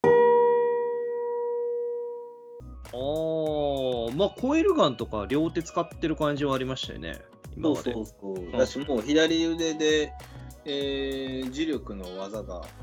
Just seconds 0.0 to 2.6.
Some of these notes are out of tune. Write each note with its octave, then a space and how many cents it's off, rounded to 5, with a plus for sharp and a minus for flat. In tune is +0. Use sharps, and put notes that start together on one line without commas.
A#4 +45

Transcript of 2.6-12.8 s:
あーまあコイルガンとか両手使ってる感じはありましたよね。今まで。そうそうそう。だし、もう左腕で、えー磁力の技が、